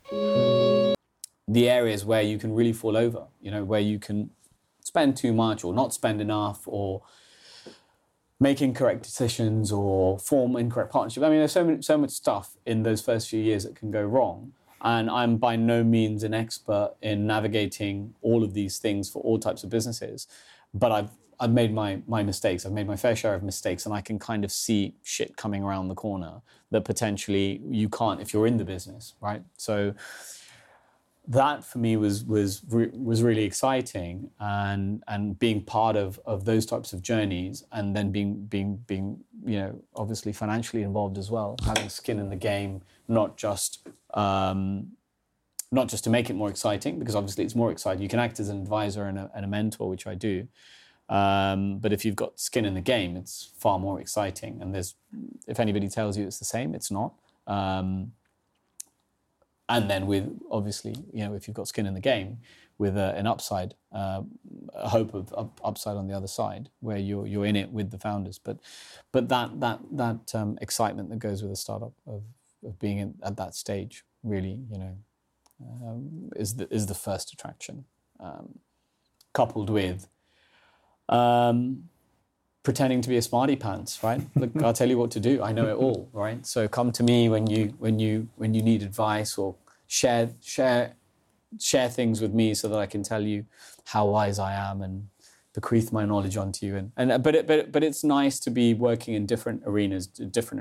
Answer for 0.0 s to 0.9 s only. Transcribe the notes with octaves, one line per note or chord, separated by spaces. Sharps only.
G#3 C#5
B2
G#3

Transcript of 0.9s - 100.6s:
the areas where you can really fall over. You know, where you can spend too much or not spend enough or make incorrect decisions or form incorrect partnership. I mean, there's so many, so much stuff in those first few years that can go wrong. And I'm by no means an expert in navigating all of these things for all types of businesses, but I've I've made my my mistakes. I've made my fair share of mistakes, and I can kind of see shit coming around the corner that potentially you can't if you're in the business, right? So that for me was was was really exciting, and and being part of of those types of journeys, and then being being being you know obviously financially involved as well, having skin in the game, not just. Um, not just to make it more exciting, because obviously it's more exciting. You can act as an advisor and a, and a mentor, which I do, um, but if you've got skin in the game, it's far more exciting. And there's, if anybody tells you it's the same, it's not. Um, and then with obviously, you know, if you've got skin in the game, with a, an upside, uh, a hope of up, upside on the other side, where you're you're in it with the founders. But but that that that um, excitement that goes with a startup of of being in, at that stage really, you know, um, is the is the first attraction, um, coupled with um, pretending to be a smarty pants, right? Look, I'll tell you what to do. I know it all, right? So come to me when you when you when you need advice or share share share things with me so that I can tell you how wise I am and bequeath my knowledge onto you. And, and but it, but but it's nice to be working in different arenas, different